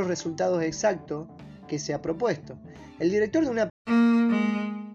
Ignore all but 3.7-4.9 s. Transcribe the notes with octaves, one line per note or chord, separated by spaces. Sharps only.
A#3
G#3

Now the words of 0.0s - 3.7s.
los resultados exactos, que se ha propuesto. El director de una